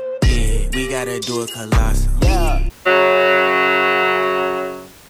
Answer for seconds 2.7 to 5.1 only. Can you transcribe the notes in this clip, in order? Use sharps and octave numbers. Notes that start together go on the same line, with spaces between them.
F#2 C#3 F#3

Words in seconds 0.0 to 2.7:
Yeah, we gotta do a colossal. Yeah.